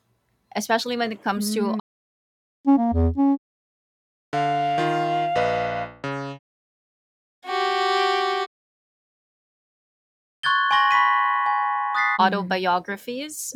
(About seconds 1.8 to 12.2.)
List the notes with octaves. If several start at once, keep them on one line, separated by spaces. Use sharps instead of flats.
C#4
A#3
E2
C#4
D3 F5
D#3 F4
A#1 B4 D#5
C#3
F#4 G4
C6 C#6 F#6 G#6 A6 G7
G#5 C6 C#6 A#6 F#7
B5 C#6 B6 D#7
G#5
D#6 F#6 A6 B6 C7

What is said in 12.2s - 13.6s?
autobiographies.